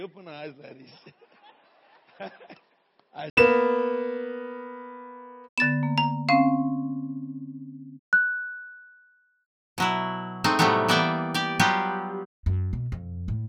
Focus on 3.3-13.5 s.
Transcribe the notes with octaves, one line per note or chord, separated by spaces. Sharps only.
A#3 B3 E7
D3 B3 A6 E7
A#3
A#5
C4 C#4 F5
F#6
B2 F#3 E4
G#3 A3 C4 D#4
A2 C3 F#3 G3 A3 B3
E3 A#3 B3 D5 E5 G5
G4 D5
F#3 G3 B3 F4 G4
F#2
B2
F2
A2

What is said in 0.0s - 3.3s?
opened her eyes like this. I